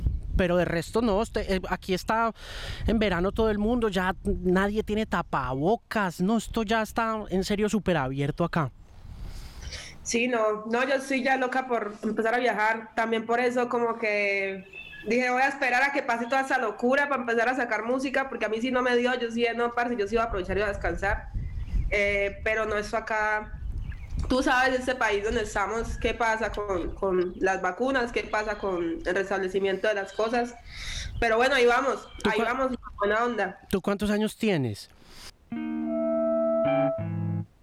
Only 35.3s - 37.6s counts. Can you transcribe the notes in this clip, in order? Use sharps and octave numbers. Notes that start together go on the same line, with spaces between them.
A#3 D#4
E5
D3 C#4 G5
G#2 E3